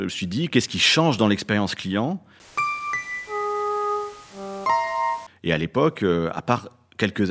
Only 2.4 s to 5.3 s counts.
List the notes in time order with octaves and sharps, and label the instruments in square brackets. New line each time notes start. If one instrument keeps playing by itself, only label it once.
[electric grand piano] D6 D7
B6
[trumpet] G#4
G3
[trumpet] E5 [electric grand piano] A#5 C6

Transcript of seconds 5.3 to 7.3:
Et à l'époque, euh, à part quelques